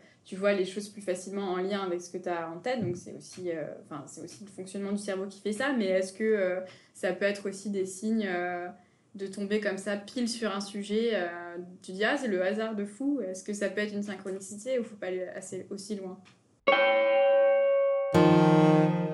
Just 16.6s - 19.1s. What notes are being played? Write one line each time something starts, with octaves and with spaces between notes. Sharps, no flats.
C#5 G5
D#3 F3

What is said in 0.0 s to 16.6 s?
tu vois les choses plus facilement en lien avec ce que tu as en tête. Donc, c'est aussi, aussi le fonctionnement du cerveau qui fait ça. Mais est-ce que ça peut être aussi des signes de tomber comme ça pile sur un sujet euh, Tu dis, ah, c'est le hasard de fou. Est-ce que ça peut être une synchronicité ou faut pas aller assez, aussi loin?